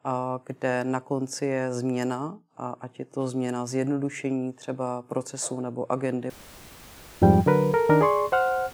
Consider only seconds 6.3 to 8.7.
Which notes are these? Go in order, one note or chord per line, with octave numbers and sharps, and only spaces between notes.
F2 G#2 F3 G3 G5
D3 F#3 A#4 B4
A4 A#4
D#3 D4 A#4
G#4 D5 C6 C#6
C5 F#5 F6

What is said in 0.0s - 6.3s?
kde na konci je změna, a ať je to změna zjednodušení třeba procesů nebo agendy